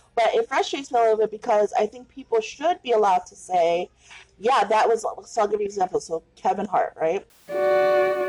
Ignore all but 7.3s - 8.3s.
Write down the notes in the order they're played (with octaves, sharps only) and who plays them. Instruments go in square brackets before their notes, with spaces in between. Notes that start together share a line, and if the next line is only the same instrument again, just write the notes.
[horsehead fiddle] F#4 D5